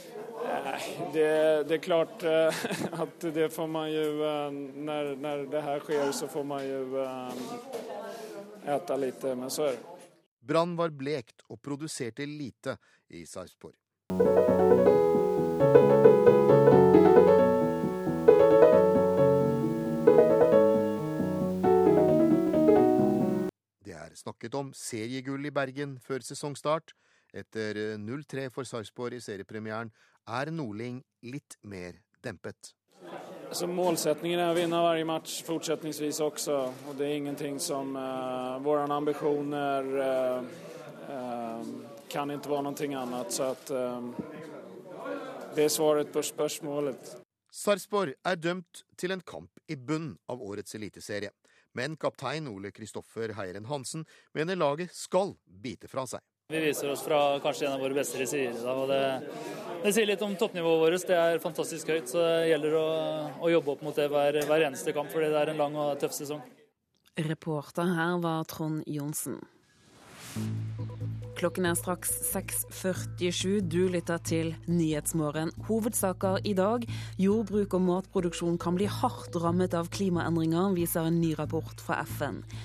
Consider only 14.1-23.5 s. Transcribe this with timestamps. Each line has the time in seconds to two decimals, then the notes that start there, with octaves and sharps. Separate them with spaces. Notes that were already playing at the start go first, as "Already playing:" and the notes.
Already playing: F#2
14.20 B4
14.25 F#3 A4 C#5
14.36 B4 D#5
14.47 F#2 A4 C#5
14.59 F#4 A4
14.70 B2 B4
14.78 C#5
14.86 G#4 B4
14.93 E2
15.15 F#3
15.37 E2
15.60 C#3 A4 C#5
15.74 G#4 B4
15.81 C#2
15.89 A4 C#5
16.04 F#3 G#4 B4
16.26 C#2 G#4 B4
16.49 C#3 A4 C#5
16.67 B4
16.71 F#2 F#4 A4
16.94 E3 E4 G#4
17.05 F#4 A4
17.16 F#2 G#4 B4
17.27 A4 C#5
17.38 B2 A4 C#5
17.61 E2
17.83 F#3
18.06 E2
18.28 E3 G#4 B4
18.39 A4 C#5
18.50 E3 A4 C#5
18.62 B4 D#5
18.72 F#2 A4 C#5
18.95 F#2 A4 C#5
19.17 C#3 A4 C#5
19.40 D#2
19.63 E3
19.84 D#2
20.07 E3 G#4 B4
20.18 B4 D#5
20.29 E3 A4 C#5
20.41 B4 D#5
20.52 G#2 A4 C#5
20.74 G#2
20.97 D#3
21.19 F#2
21.41 F#3
21.63 F#2 F#4 A4
21.86 D#3 E4 G#4
21.97 D#4 F#4
22.08 D#2 D#4
22.19 E4
22.30 F#3 E4
22.46 E4
22.53 D#2 D#4
22.68 G#4
22.76 B2 D#4 F#4
22.98 C#2
23.20 F#3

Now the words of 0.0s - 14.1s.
Det, det, er klart at det får man jo når, når det her skjer, så får man jo ete litt, men så er det. Brann var blekt og produserte lite i Sarpsborg.